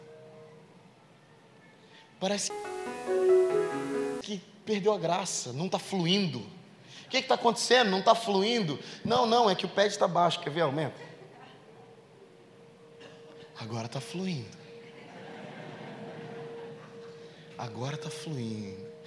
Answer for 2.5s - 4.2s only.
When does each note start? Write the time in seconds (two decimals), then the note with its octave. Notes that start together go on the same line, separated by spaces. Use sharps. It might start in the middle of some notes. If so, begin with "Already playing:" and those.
Already playing: G#4
2.64 F#4
2.86 B3
3.07 F#4 C#5
3.29 E5
3.50 E3 G#4
3.72 C#3
3.94 B3